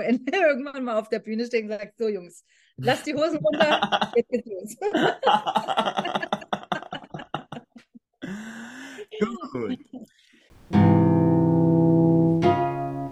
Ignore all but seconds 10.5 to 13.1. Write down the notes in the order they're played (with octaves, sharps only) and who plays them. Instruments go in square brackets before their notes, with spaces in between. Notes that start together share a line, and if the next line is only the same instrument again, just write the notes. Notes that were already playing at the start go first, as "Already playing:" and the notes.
[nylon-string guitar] G#2 C3 [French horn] E3
[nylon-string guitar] C#3 F4 D#5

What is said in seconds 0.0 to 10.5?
irgendwann mal auf der Bühne steht und sagt, so Jungs, lasst die Hosen runter, jetzt geht's los. Gut.